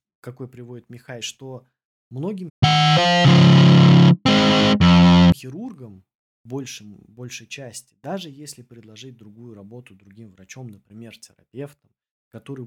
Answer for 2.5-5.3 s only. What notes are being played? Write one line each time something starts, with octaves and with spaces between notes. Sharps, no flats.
D#3 F#5
C5 F5
C#3 F3
G#3 C4
F2